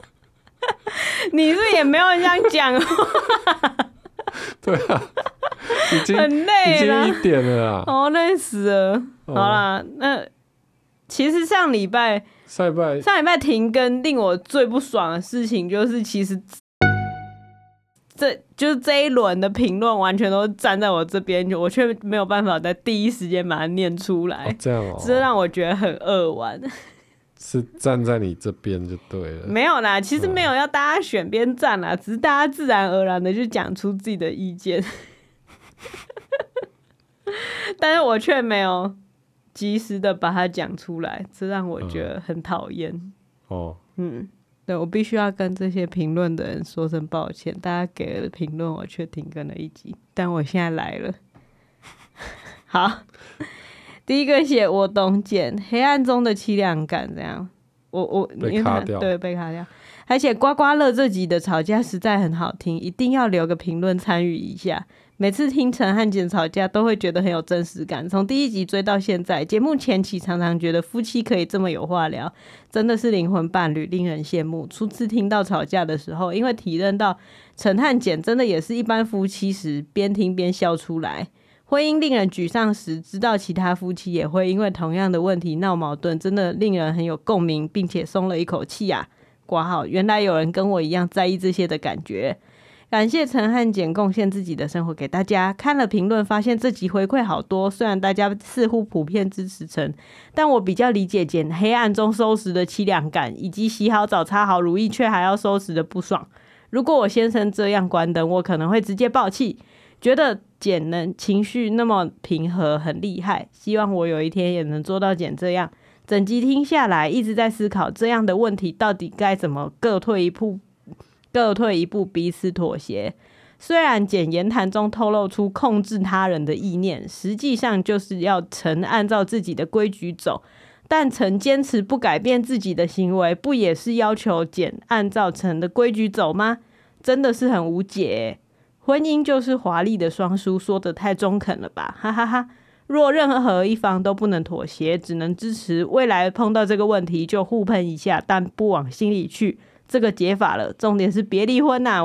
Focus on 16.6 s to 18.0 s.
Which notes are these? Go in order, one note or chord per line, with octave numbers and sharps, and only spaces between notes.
G#1 F#5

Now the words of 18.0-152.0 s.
这就是这一轮的评论完全都站在我这边，就我却没有办法在第一时间把它念出来。哦、这样哦，这让我觉得很扼腕。是站在你这边就对了。没有啦，其实没有要大家选边站啦，只是大家自然而然的就讲出自己的意见。但是我却没有。及时的把它讲出来，这让我觉得很讨厌。哦，嗯，对，我必须要跟这些评论的人说声抱歉，大家给了评论，我却停更了一集。但我现在来了，好，第一个写我懂简，黑暗中的凄凉感，这样，我我被卡掉，对，被卡掉。而且刮刮乐这集的吵架实在很好听，一定要留个评论参与一下。每次听陈汉简吵架，都会觉得很有真实感。从第一集追到现在，节目前期常常觉得夫妻可以这么有话聊，真的是灵魂伴侣，令人羡慕。初次听到吵架的时候，因为体认到陈汉简真的也是一般夫妻时，边听边笑出来。婚姻令人沮丧时，知道其他夫妻也会因为同样的问题闹矛盾，真的令人很有共鸣，并且松了一口气啊！挂号，原来有人跟我一样在意这些的感觉。感谢陈汉简贡献自己的生活给大家。看了评论，发现这集回馈好多。虽然大家似乎普遍支持陈，但我比较理解简黑暗中收拾的凄凉感，以及洗好澡、擦好乳液却还要收拾的不爽。如果我先生这样关灯，我可能会直接爆气。觉得简能情绪那么平和，很厉害。希望我有一天也能做到简这样。整集听下来，一直在思考这样的问题到底该怎么各退一步。各退一步，彼此妥协。虽然简言谈中透露出控制他人的意念，实际上就是要陈按照自己的规矩走。但陈坚持不改变自己的行为，不也是要求简按照陈的规矩走吗？真的是很无解。婚姻就是华丽的双输，说得太中肯了吧？哈哈哈。若任何一方都不能妥协，只能支持未来碰到这个问题就互喷一下，但不往心里去，这个解法了。重点是别离婚呐、啊！